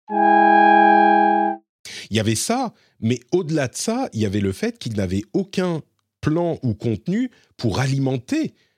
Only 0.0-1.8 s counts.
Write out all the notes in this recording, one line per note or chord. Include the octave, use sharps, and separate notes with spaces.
G#3 E4 G5 G#5